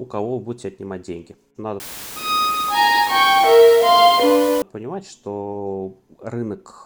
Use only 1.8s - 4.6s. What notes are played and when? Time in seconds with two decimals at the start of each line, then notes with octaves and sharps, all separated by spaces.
2.18 D#6
2.71 G#5 A#5
3.10 G5 C#6
3.46 A#4 E5
3.82 F5 C6
4.20 D4 B4